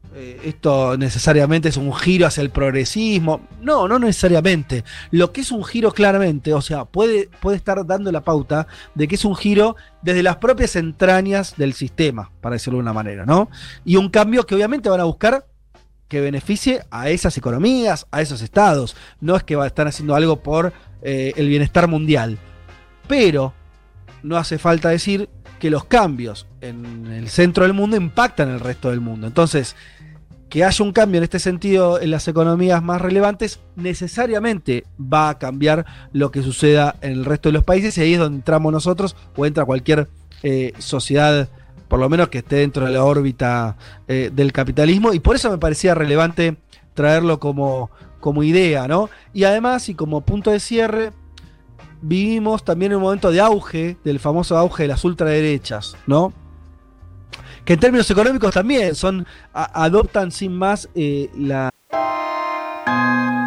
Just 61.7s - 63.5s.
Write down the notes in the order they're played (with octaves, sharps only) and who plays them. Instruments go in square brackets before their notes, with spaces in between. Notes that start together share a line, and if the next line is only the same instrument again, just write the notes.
[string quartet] D#4 F4 [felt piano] E5 G5 [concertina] C6
[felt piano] B2 [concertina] C5 C6 D#6 [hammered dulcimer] G#5